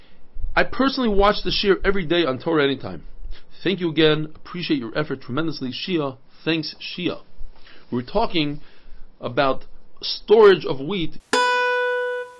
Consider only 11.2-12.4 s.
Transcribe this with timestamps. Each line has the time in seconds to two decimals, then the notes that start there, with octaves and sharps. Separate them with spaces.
11.33 B4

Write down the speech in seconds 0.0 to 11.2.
I personally watch the Shiur every day on Torah Anytime. Thank you again. Appreciate your effort tremendously. Shia. Thanks, Shia. We're talking about storage of wheat.